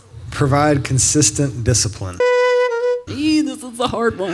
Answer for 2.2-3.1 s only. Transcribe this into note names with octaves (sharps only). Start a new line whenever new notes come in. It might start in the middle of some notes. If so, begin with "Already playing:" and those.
Already playing: B4
A#4
B4